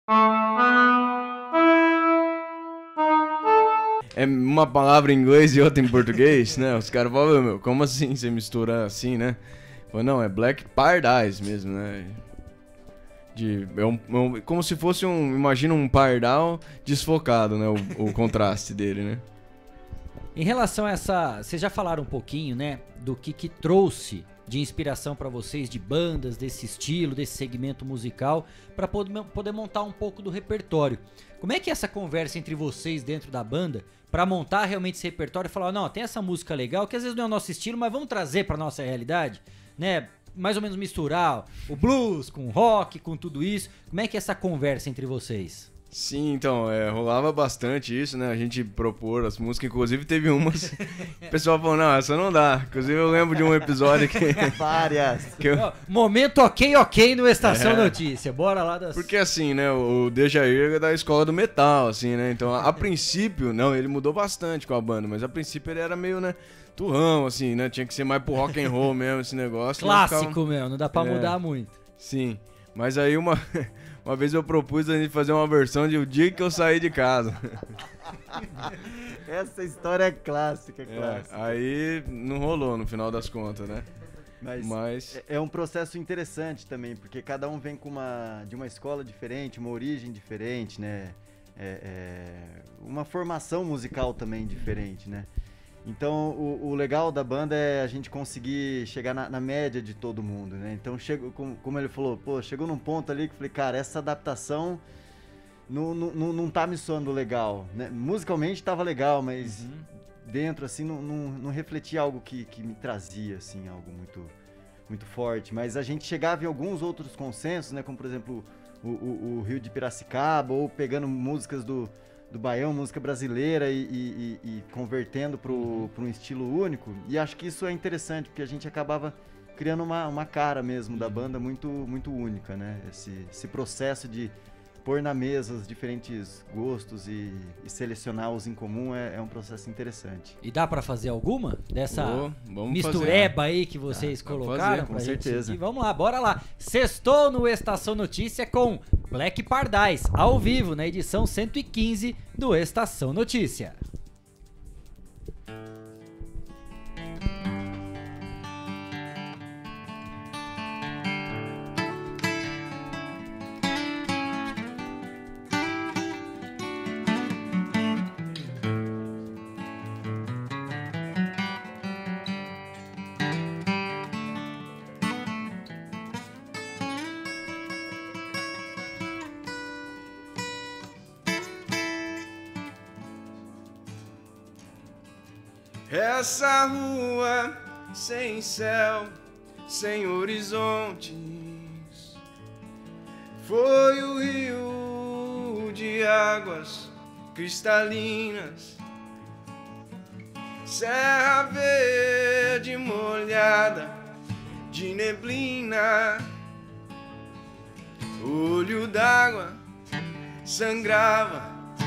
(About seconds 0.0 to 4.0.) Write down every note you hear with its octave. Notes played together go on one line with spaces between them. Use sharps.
A3
B3
E4
D#4
A4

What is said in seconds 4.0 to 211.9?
é uma palavra em inglês e outra em português, né? Os caras falam, meu, como assim você mistura assim, né? Falei, não, é Black Paradise mesmo, né? De, é um, é um- como se fosse um, imagina um pardal desfocado, né? O, o contraste dele, né? Em relação a essa, vocês já falaram um pouquinho, né, do que que trouxe de inspiração pra vocês de bandas desse estilo, desse segmento musical, pra poder, poder montar um pouco do repertório. Como é que é essa conversa entre vocês dentro da banda pra montar realmente esse repertório e falar, não, tem essa música legal que às vezes não é o nosso estilo, mas vamos trazer pra nossa realidade, né? Mais ou menos misturar o blues com o rock, com tudo isso. Como é que é essa conversa entre vocês? Sim, então, é, rolava bastante isso, né? A gente propor as músicas, inclusive teve umas. o pessoal falou, não, essa não dá. Inclusive eu lembro de um episódio que. Várias. que eu- Momento ok, ok no Estação É. Notícia. Bora lá das... Porque assim, né, o Dejair é da escola do metal, assim, né? Então, a, a princípio, não, ele mudou bastante com a banda, mas a princípio ele era meio, né, turrão, assim, né? Tinha que ser mais pro rock and roll mesmo, esse negócio. Clássico ficava- mesmo, não dá pra É. mudar muito. Sim. Mas aí uma, uma vez eu propus a gente fazer uma versão de O Dia que eu saí de casa. Essa história é clássica, É, clássica. aí não rolou no final das contas, né? Mas, Mas- é é um processo interessante também, porque cada um vem com uma, de uma escola diferente, uma origem diferente, né? É, é, uma formação musical também diferente, né? Então, o, o legal da banda é a gente conseguir chegar na, na média de todo mundo, né? Então, chego, como, como ele falou, pô, chegou num ponto ali que eu falei, cara, essa adaptação não, não, não, não tá me soando legal, né? Musicalmente tava legal, mas dentro, assim, não, não, não refletia algo que, que me trazia, assim, algo muito, muito forte. Mas a gente chegava em alguns outros consensos, né? Como, por exemplo, o, o, o Rio de Piracicaba, ou pegando músicas do, do Baião, música brasileira, e, e- e- e convertendo para um estilo único. E acho que isso é interessante, porque a gente acabava criando uma, uma cara mesmo da banda muito, muito única, né? Esse, esse processo de pôr na mesa os diferentes gostos e, e selecionar os em comum é, é um processo interessante. E dá pra fazer alguma dessa vamos mistureba fazer. aí que vocês pra colocaram? fazer, com gente certeza. seguir? Vamos lá, bora lá. Sextou no Estação Notícia com Black Pardais, ao vivo, na edição 115 do Estação Notícia. Essa rua sem céu, sem horizontes, foi o rio de águas cristalinas. Serra verde molhada de neblina, olho d'água sangrava